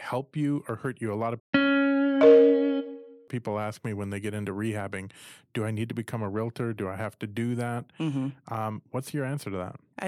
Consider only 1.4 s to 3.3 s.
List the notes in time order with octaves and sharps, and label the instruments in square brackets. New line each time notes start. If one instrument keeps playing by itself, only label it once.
[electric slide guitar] C#4
[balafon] A#4 D#5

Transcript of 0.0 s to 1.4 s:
help you or hurt you? A lot of